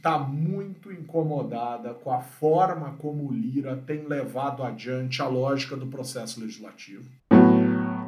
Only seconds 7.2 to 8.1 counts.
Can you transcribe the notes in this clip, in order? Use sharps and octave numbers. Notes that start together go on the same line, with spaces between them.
A2 F#3 B3